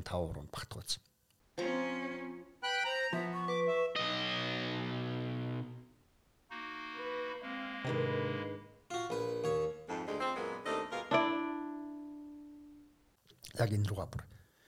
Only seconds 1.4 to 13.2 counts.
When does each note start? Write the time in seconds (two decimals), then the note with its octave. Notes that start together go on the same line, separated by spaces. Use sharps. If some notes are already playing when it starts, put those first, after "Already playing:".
1.58 F3 C4 C#4 A#5
2.63 B4 G5 B5 F#6
2.84 C5 A#5
3.13 F3 B3 E5
3.33 C#6
3.48 B4 D6
3.68 E5
3.96 B1 D#5
6.50 A#3 D#4 F#4
6.95 B4
7.42 G#3 A#3 C4 F5
7.85 G#2 C3 D#3 D4 B4
8.91 F4 F#4
9.10 A#1 B4
9.44 D#2 C#5
9.89 F2 G#2
10.07 D2 G3 G#3
10.20 F3 C4
10.36 F#2 A#2 G#3 A#3 B3
10.65 D#2 A3 C4 D4 A4 D#5
10.91 B2 G#3 A#3 F4 A#4
11.11 D4 E4 D5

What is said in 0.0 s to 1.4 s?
5 уруунд багтгаасан.